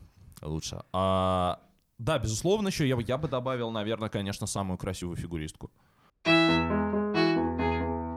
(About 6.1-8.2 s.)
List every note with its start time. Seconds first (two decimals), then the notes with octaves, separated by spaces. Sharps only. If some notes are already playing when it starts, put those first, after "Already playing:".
6.25 E3 E5
6.48 E2
6.70 G#3
6.93 G#3
7.14 E3 F#4
7.36 E2
7.59 E2 G#4
7.80 E2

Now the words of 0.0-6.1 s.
лучше. А, да, безусловно, еще я бы добавил, наверное, конечно, самую красивую фигуристку.